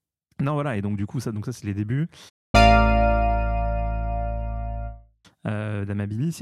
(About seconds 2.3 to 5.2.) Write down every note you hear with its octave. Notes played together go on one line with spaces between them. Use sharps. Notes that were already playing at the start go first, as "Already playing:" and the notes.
A1 D5 F5 A#5 D#7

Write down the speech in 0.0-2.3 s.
Non, voilà. Et donc, du coup, ça, donc ça, c'est les débuts,